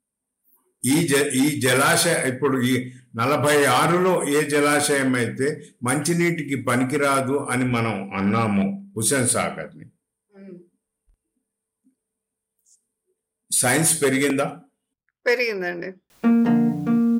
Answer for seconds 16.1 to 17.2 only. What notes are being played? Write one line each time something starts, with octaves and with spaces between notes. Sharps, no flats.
A#3
F2 D3 A#3
A#3